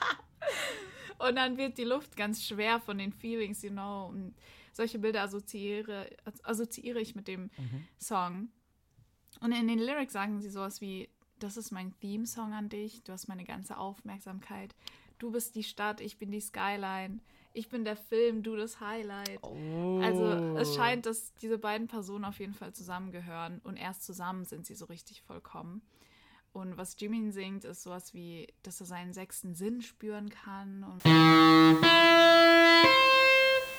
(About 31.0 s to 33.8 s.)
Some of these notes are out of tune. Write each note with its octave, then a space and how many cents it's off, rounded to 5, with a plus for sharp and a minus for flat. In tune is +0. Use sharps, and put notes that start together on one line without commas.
E3 -45
E4 +25
C5 +20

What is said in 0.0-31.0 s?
Und dann wird die Luft ganz schwer von den Feelings, you know. Und solche Bilder assoziiere, assoziiere ich mit dem Song. Und in den Lyrics sagen sie sowas wie, das ist mein Theme-Song an dich, du hast meine ganze Aufmerksamkeit. Du bist die Stadt, ich bin die Skyline. Ich bin der Film, du das Highlight. Also es scheint, dass diese beiden Personen auf jeden Fall zusammengehören und erst zusammen sind sie so richtig vollkommen. Und was Jimin singt, ist sowas wie, dass er seinen sechsten Sinn spüren kann und